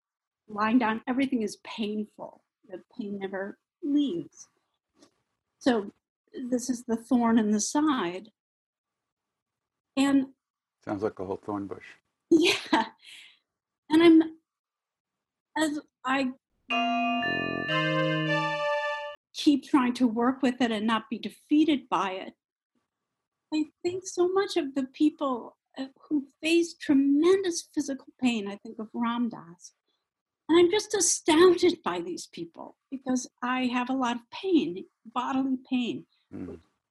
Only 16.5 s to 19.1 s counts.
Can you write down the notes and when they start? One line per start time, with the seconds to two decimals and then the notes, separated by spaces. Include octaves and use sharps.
16.70 A#3 B3 F4 E5 D6 D#7 F7
17.22 F1 A6
17.68 D#3 C5 D#5 E6 F7 F#7
18.25 D5 A5